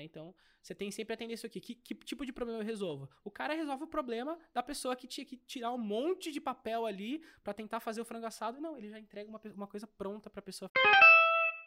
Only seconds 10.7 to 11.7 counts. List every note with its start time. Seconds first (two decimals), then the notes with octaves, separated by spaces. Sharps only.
10.76 C5
10.84 G#4
10.93 G5
11.02 E5